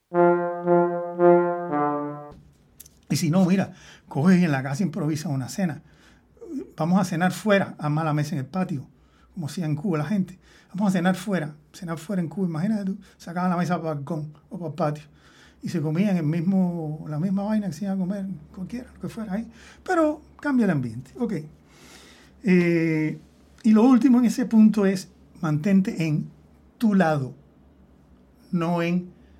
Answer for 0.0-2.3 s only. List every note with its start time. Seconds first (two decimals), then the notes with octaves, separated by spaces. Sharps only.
0.13 F3
0.65 F3
1.17 F3
1.70 D3